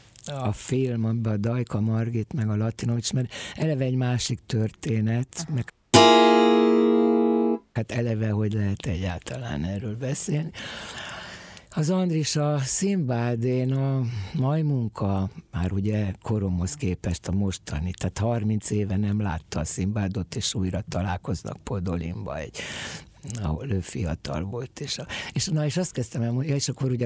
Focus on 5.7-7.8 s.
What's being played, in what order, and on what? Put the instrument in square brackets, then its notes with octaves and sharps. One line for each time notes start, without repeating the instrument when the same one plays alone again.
[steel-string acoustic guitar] A#3 E4 F4 G#4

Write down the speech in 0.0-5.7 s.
a film, amiben a Dajka Margit, meg a Latinovics, mert eleve egy másik történet, meg